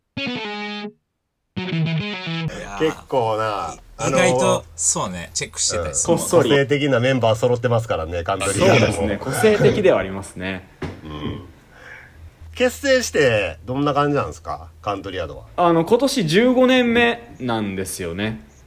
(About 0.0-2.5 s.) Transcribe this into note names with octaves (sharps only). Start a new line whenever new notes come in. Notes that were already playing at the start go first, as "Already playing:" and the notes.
C#4
B3
A3
G#3
F#3
E3
E3
G#3
F#3
E3